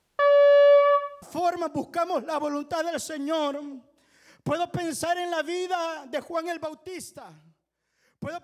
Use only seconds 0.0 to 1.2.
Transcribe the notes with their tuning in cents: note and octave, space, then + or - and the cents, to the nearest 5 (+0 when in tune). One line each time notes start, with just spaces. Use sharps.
D5 -45